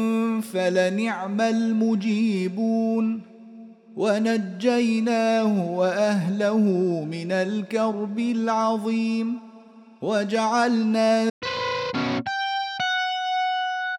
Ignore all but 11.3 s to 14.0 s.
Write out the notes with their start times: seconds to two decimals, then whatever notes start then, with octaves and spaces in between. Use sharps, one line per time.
11.43 B4 C5
11.94 B2 C#4
12.27 G5
12.80 F#5